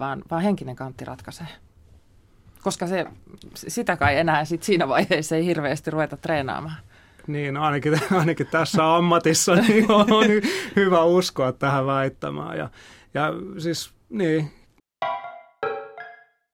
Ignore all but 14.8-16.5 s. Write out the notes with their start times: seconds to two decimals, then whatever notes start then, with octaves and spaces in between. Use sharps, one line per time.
15.02 E5 F5 G5 B5 C#6
15.24 F5
15.63 A4 A#4 C#5 G5 E6
15.98 F5 G#6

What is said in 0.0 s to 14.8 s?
vaan, vaan henkinen kantti ratkaisee? Koska se, sitä kai enää sit siinä vaiheessa ei hirveästi ruveta treenaamaan. Niin, ainakin, ainakin tässä ammatissa niin on hyvä uskoa tähän väittämään. Ja, ja siis niin,